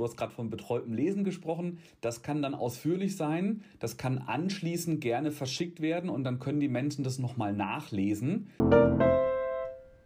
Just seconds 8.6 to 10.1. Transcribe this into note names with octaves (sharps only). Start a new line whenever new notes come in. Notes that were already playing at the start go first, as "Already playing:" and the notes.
Already playing: F1 E2 E3 A3 C4
A#4 D5
C5 E5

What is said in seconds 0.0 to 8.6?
hast gerade von betreutem Lesen gesprochen, das kann dann ausführlich sein, das kann anschließend gerne verschickt werden und dann können die Menschen das nochmal nachlesen.